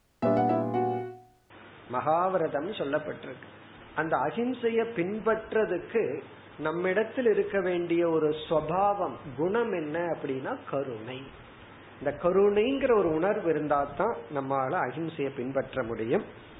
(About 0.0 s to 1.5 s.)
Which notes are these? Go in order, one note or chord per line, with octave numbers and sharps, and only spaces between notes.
A#2 G3 B3 D4 E5
F#5
E4 E5
F#4 F#5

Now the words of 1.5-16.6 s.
மகாவிரதம் சொல்லப்பட்டிருக்கு. அந்த அஹிம்சைய பின்பற்றதுக்கு நம்மிடத்தில் இருக்க வேண்டிய ஒரு சுவாவம் குணம் என்ன அப்படின்னா கருணை. இந்த கருணைங்கிற ஒரு உணர்வு இருந்தா தான் நம்மளால அஹிம்சையை பின்பற்ற முடியும்.